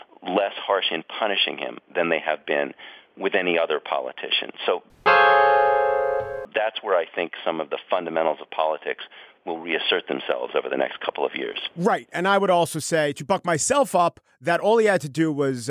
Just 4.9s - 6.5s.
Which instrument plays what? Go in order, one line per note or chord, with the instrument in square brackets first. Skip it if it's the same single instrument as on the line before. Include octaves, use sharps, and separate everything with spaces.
[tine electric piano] G#4 A4 C5 C#5 F5 G#5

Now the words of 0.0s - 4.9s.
less harsh in punishing him than they have been with any other politician. So